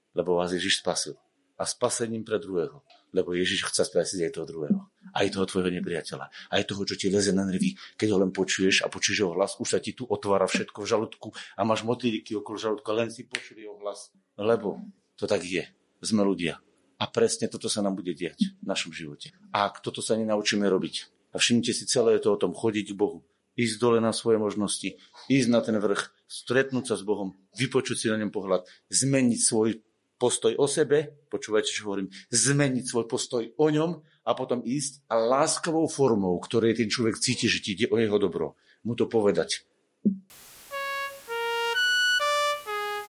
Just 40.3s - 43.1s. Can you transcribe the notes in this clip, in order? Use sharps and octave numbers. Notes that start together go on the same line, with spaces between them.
C#5
A#4
F#6
D5
G#4